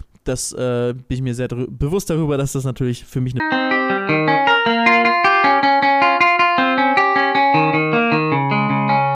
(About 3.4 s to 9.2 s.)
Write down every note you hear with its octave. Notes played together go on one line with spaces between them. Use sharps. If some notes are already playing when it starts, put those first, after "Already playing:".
Already playing: D#4
C4
G4
G3
D#3
C#4
A#4
A#3
F4
F4
G4
C#4
C#4
C#4
F4
F4
F4
C4
C#4
G4
C#4
C#4
D#3
D#3
A#3
D#3
C#3
G#3
C#3
C#4